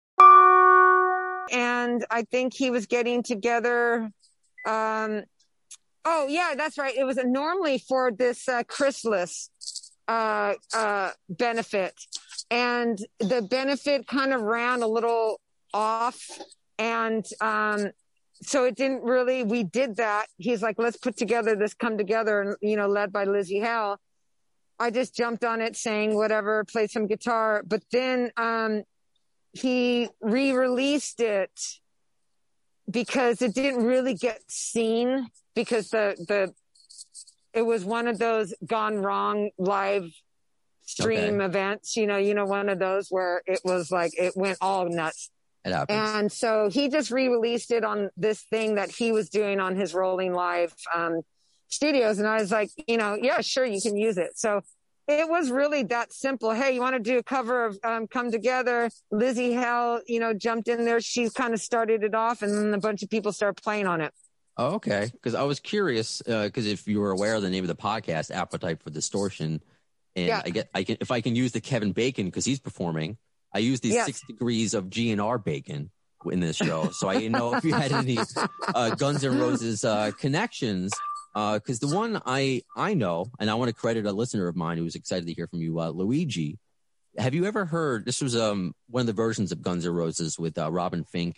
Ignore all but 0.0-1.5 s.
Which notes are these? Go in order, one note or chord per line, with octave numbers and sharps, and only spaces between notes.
F#4 D6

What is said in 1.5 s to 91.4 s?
And I think he was getting together, um, oh yeah, that's right. It was normally for this, uh, Chrysalis, uh, uh, benefit. And the benefit kind of ran a little off and um so it didn't really we did that he's like let's put together this come together and you know led by lzzy hale i just jumped on it saying whatever played some guitar but then um he re-released it because it didn't really get seen because the the it was one of those gone wrong live stream Okay. events you know you know one of those where it was like it went all nuts It happens. and so he just re-released it on this thing that he was doing on his rolling live um, studios. And I was like, you know, yeah, sure, you can use it. So it was really that simple. Hey, you want to do a cover of um, Come Together? Lzzy Hale, you know, jumped in there. She kind of started it off and then a bunch of people started playing on it. Oh, okay. Because I was curious, because if you were aware of the name of the podcast, Appetite for Distortion, and Yeah. I get, I can, if I can use the Kevin Bacon because he's performing, I use these Yes. six degrees of GNR Bacon in this show. so I didn't know if you had any uh, Guns N' Roses uh, connections. Because the one I I know, and I want to credit a listener of mine who was excited to hear from you, uh, Luigi. Have you ever heard? This was um one of the versions of Guns N' Roses with uh, Robin Finck